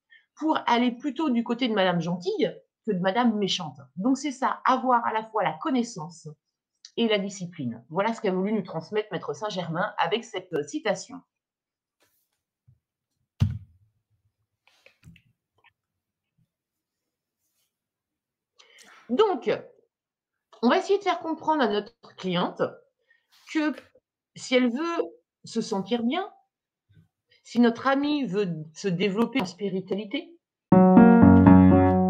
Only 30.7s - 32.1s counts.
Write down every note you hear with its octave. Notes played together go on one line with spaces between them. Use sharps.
F#3
A#3
F#2
F#2
F#3